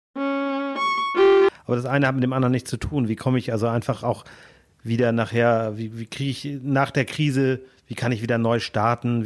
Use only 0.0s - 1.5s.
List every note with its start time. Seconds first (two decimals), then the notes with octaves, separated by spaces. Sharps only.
0.17 C#4
0.79 C#6
1.15 F4 G4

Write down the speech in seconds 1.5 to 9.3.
aber das eine hat mit dem anderen nichts zu tun. Wie komme ich also einfach auch wieder nachher, wie, wie kriege ich nach der Krise, wie kann ich wieder neu starten,